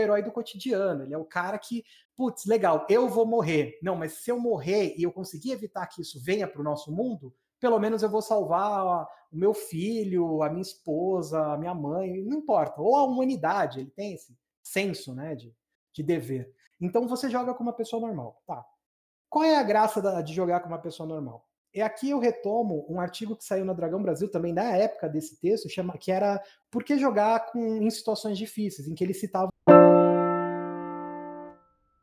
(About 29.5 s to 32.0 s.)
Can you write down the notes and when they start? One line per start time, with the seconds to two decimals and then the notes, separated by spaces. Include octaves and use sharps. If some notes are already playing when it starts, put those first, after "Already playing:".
29.67 F3 D4 C5 E6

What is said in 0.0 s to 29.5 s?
herói do cotidiano, ele é o cara que, putz, legal, eu vou morrer. Não, mas se eu morrer e eu conseguir evitar que isso venha para o nosso mundo, pelo menos eu vou salvar o meu filho, a minha esposa, a minha mãe, não importa. Ou a humanidade, ele tem esse senso né, de, de dever. Então você joga com uma pessoa normal. Tá. Qual é a graça da, de jogar com uma pessoa normal? E aqui eu retomo um artigo que saiu na Dragão Brasil também na época desse texto, chama, que era Por que jogar com, em situações difíceis, em que ele citava